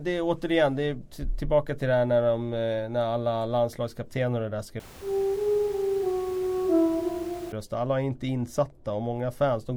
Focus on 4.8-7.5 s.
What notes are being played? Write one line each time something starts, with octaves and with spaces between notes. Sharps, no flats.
G4
G#4
G4
F#4
E4
F4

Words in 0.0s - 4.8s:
det är återigen, det är tillbaka till det här när, de, eh, när alla landslagskaptener och det där ska